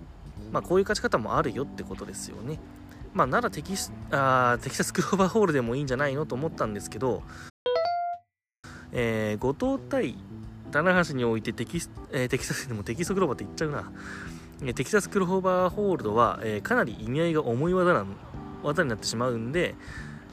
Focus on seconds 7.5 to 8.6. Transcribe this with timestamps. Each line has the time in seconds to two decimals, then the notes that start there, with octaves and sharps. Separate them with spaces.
7.66 B4
7.76 E5
7.85 F5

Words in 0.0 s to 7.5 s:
まあ、こういう勝ち方もあるよってことですよね。まあ、ならテキスあテキサスクローバーホールでもいいんじゃないのと思ったんですけど、